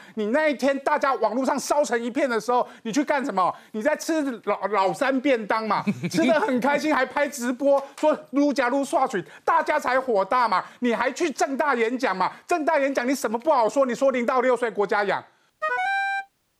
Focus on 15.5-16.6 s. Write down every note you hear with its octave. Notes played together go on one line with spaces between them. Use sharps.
D#5
B4
F#5
G5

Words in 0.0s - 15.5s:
你那一天大家网络上烧成一片的时候，你去干什么？你在吃老老三便当嘛， 吃的很开心，还拍直播说撸假撸刷水，大家才火大嘛。你还去正大演讲嘛？正大演讲你什么不好说？你。说零到六岁国家养，